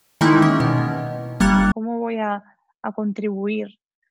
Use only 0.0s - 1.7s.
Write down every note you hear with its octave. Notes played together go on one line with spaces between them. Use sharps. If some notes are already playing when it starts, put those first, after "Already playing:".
D#3 E3 G#3 A#3 D#4 E4
A#3 C#4
B2
G1 G3 A#3 F#6 A6 C#7